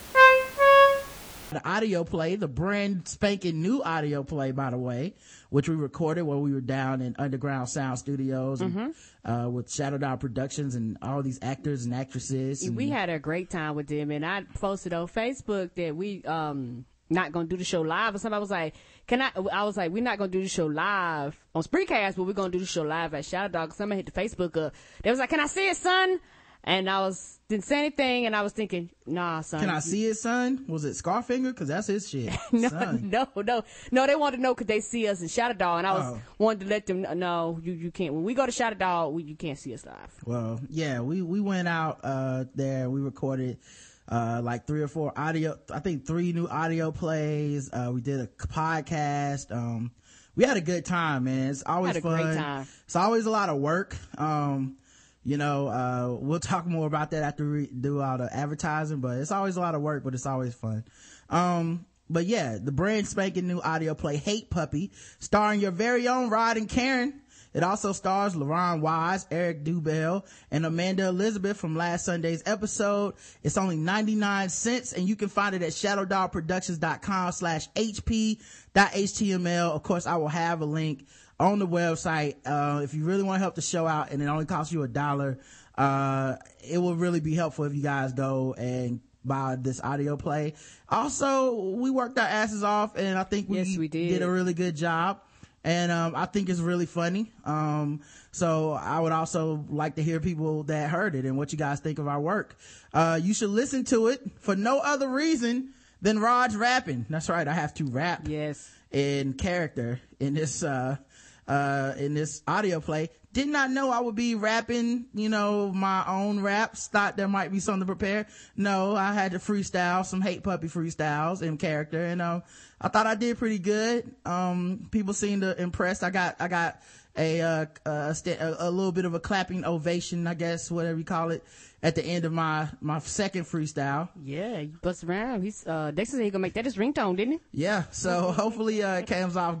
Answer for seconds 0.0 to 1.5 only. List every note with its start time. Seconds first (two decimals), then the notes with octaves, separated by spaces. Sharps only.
0.16 C5
0.59 C#5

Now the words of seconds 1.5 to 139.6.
the audio play, the brand spanking new audio play, by the way, which we recorded while we were down in underground sound studios and, Mm-hmm. uh, with Shadow Dog Productions and all these actors and actresses. And We had a great time with them, and I posted on Facebook that we um not gonna do the show live. And somebody was like, "Can I?" I was like, "We're not gonna do the show live on Spreecast, but we're gonna do the show live at Shadow Dog." Somebody hit the Facebook up. They was like, "Can I see it, son?" And I was didn't say anything, and I was thinking, "Nah, son." Can I see it, son? Was it Scarfinger? Cause that's his shit. No, son. no, no, no. They wanted to know could they see us in Shadow Dog, and I was Oh. wanted to let them know you you can't. When we go to Shadow Dog, we, you can't see us live. Well, yeah, we, we went out, uh, there. We recorded, uh, like three or four audio, I think three new audio plays. Uh, we did a podcast. Um, we had a good time, man. It's always fun. It's always a lot of work. Um, you know, uh, we'll talk more about that after we do all the advertising, but it's always a lot of work, but it's always fun. Um, but yeah, the brand spanking new audio play Hate Puppy, starring your very own Rod and Karen. It also stars LaRon Wise, Eric Dubell, and Amanda Elizabeth from last Sunday's episode. It's only 99 cents and you can find it at shadowdogproductions.com slash hp.html. Of course, I will have a link on the website. Uh, if you really want to help the show out and it only costs you a dollar, uh, it will really be helpful if you guys go and buy this audio play. Also, we worked our asses off and I think we, Yes, we did. a really good job. And, um, I think it's really funny. Um, so I would also like to hear people that heard it and what you guys think of our work. Uh, you should listen to it for no other reason than Rod's rapping. That's right. I have to rap Yes. in character in this uh uh in this audio play. Did not know i would be rapping you know my own raps. Thought there might be something to prepare. No i had to freestyle some hate puppy freestyles in character and um i thought i did pretty good. Um people seemed to impressed. I got i got a uh a, sta- a, a little bit of a clapping ovation i guess whatever you call it at the end of my my second freestyle Yeah, you bust around. He's uh Dexter said he gonna make that his ringtone, didn't he? yeah so hopefully uh it comes off